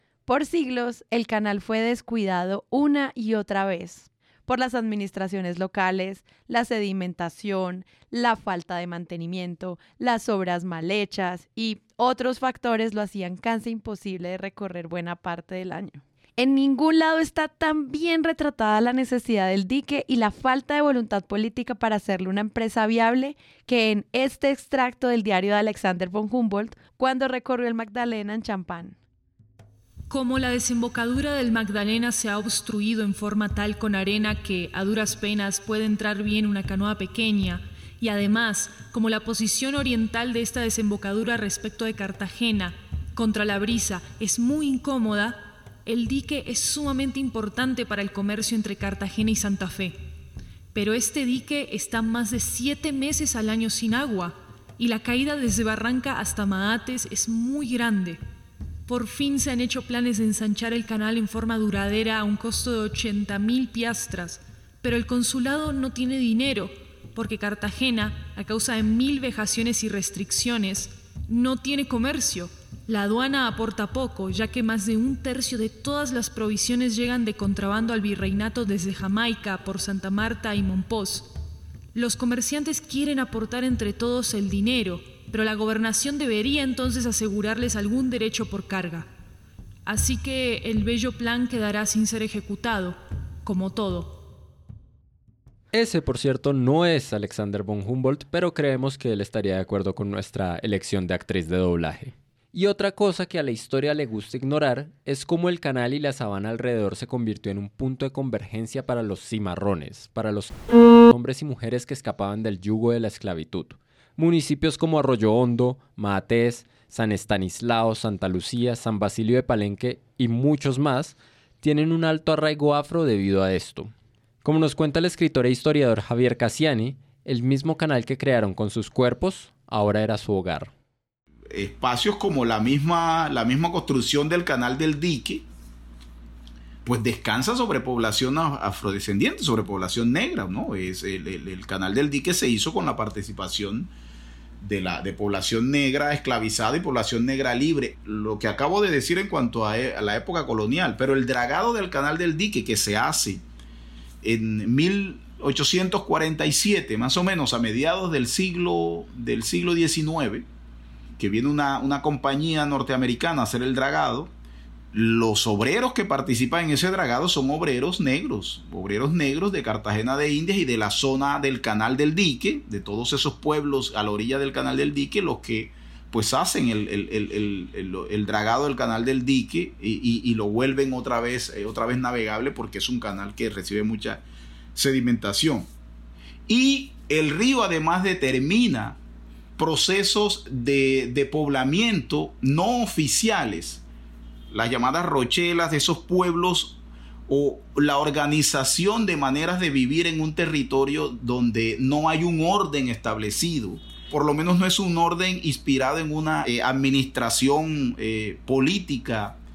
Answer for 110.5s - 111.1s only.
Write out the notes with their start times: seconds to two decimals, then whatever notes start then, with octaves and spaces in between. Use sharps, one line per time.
110.70 A#3